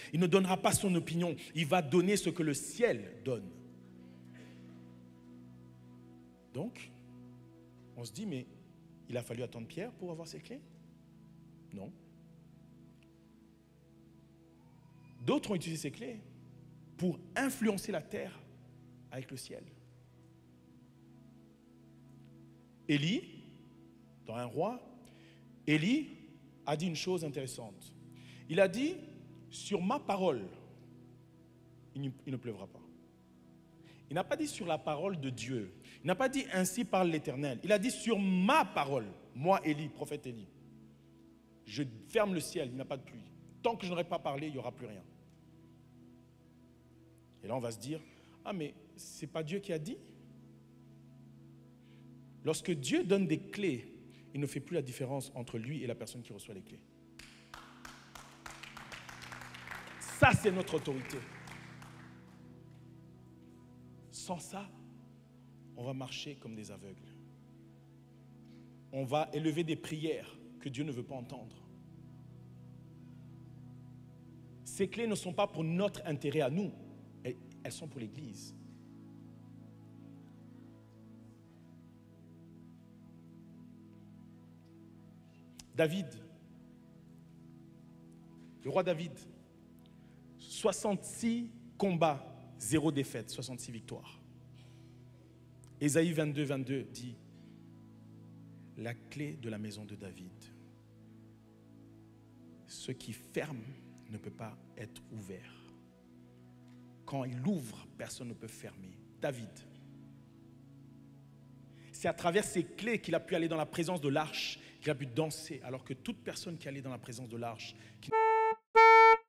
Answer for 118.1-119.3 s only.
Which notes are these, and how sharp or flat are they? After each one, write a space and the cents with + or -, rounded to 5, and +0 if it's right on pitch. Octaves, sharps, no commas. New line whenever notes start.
A4 +15
A4 +40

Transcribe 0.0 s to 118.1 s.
Il ne donnera pas son opinion. Il va donner ce que le ciel donne. Donc, on se dit, mais il a fallu attendre Pierre pour avoir ces clés? Non. D'autres ont utilisé ces clés pour influencer la terre avec le ciel. Élie, dans un roi, Élie a dit une chose intéressante. Il a dit, sur ma parole, il ne pleuvra pas. Il n'a pas dit sur la parole de Dieu. Il n'a pas dit ainsi parle l'Éternel. Il a dit sur ma parole, moi Élie, prophète Élie. Je ferme le ciel, il n'y a pas de pluie. Tant que je n'aurai pas parlé, il n'y aura plus rien. Et là, on va se dire, ah mais c'est pas Dieu qui a dit? Lorsque Dieu donne des clés, il ne fait plus la différence entre lui et la personne qui reçoit les clés. Ça, c'est notre autorité. Sans ça, on va marcher comme des aveugles. On va élever des prières que Dieu ne veut pas entendre. Ces clés ne sont pas pour notre intérêt à nous, elles sont pour l'Église. David, le roi David, 66 combats Zéro défaite, 66 victoires. Ésaïe 22, 22 dit, la clé de la maison de David, ce qui ferme ne peut pas être ouvert. Quand il ouvre, personne ne peut fermer. David, c'est à travers ces clés qu'il a pu aller dans la présence de l'arche, qu'il a pu danser, alors que toute personne qui allait dans la présence de l'arche, qui